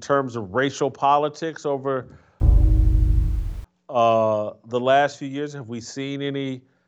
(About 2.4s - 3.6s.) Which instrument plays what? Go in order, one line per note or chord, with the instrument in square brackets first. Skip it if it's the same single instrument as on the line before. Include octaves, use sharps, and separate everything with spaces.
[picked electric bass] D#1 G#1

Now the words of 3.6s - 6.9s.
uh, the last few years. Have we seen any